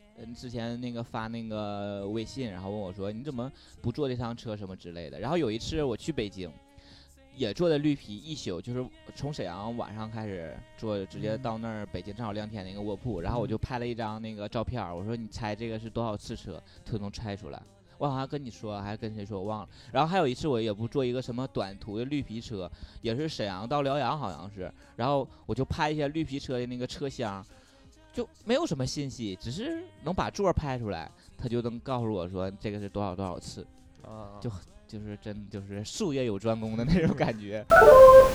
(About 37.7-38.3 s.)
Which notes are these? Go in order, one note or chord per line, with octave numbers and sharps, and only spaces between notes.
E5
F#5
A4
D5
C5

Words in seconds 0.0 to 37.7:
嗯，之前那个发那个微信，然后问我说你怎么不坐这趟车什么之类的。然后有一次我去北京，也坐的绿皮一宿，就是从沈阳晚上开始坐，直接到那儿北京正好两天那个卧铺。然后我就拍了一张那个照片，我说你猜这个是多少次车，他能猜出来。我好像跟你说，还跟谁说，我忘了。然后还有一次，我也不坐一个什么短途的绿皮车，也是沈阳到辽阳，好像是。然后我就拍一些绿皮车的那个车厢，就没有什么信息，只是能把座拍出来，他就能告诉我说这个是多少多少次，就就是真就是术业有专攻的那种感觉。